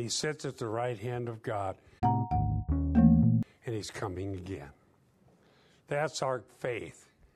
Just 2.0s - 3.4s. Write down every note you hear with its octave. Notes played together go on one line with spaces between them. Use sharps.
A2 C3 F#5 A#5
G#1 D2 F#5
D#2 C#4
E3 A3 A#3
A#2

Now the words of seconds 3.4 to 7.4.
and he's coming again. That's our faith.